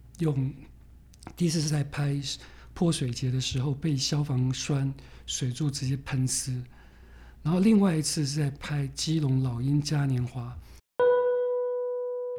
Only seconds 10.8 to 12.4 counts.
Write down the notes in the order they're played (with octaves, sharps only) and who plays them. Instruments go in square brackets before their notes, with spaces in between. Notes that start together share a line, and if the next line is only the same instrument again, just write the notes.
[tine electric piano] B4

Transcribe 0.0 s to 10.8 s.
用，第一次是在拍泼水节的时候被消防栓水柱直接喷湿，然后另外一次是在拍基隆老鹰嘉年华，